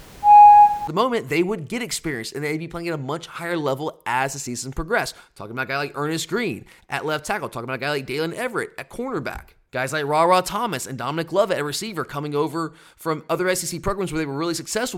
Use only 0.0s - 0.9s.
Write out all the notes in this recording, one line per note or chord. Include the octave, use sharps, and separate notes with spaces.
G#5